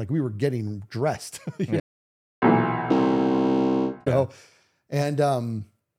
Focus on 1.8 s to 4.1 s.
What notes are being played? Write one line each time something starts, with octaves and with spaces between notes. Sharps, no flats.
B1 A#2 E3
C2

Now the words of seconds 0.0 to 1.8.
Like we were getting dressed, you Yeah.